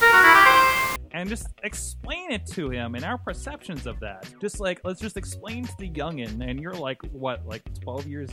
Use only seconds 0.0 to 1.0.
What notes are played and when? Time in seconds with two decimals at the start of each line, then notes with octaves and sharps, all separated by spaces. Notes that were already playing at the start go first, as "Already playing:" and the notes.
0.02 A#4
0.13 F#4
0.24 E4
0.35 G4
0.45 C5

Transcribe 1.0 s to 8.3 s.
and just explain it to him and our perceptions of that. Just like, let's just explain to the youngin', and you're like, what, like 12 years